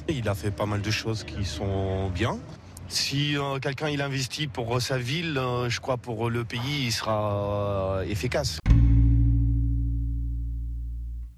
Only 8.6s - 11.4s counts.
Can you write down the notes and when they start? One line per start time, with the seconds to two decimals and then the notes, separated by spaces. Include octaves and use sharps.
8.66 A#1 C#4